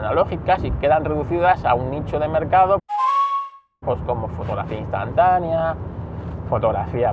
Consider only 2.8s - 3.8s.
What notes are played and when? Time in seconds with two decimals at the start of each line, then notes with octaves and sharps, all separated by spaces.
2.89 G#5
2.98 C6
3.07 C#6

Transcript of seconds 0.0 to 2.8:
analógicas y quedan reducidas a un nicho de mercado,